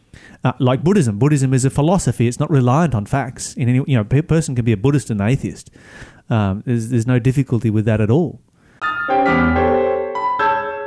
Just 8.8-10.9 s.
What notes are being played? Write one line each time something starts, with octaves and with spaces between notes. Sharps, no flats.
D#6 F6 A6
C#4 G4 C5 G5
E2 B3 D6 F6 B6
G4 A4 C5 C#5
B5
G#4 C#5 A5 E6 G6 G#6